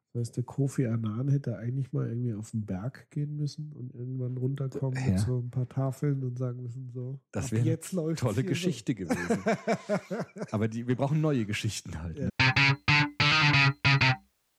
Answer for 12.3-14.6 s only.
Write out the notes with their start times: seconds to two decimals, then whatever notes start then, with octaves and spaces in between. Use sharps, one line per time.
12.40 C3
12.57 C#3
12.89 D3
13.21 D3
13.31 D#3
13.41 D3
13.54 C#3
13.86 C#3
14.02 C3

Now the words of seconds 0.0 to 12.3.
Das heißt, der Kofi Annan hätte eigentlich mal irgendwie auf den Berg gehen müssen und irgendwann runterkommen Ja. mit so ein paar Tafeln und sagen müssen so, Das wäre jetzt läuft's Tolle Geschichte gewesen. Aber die, wir brauchen neue Geschichten halt, Ja.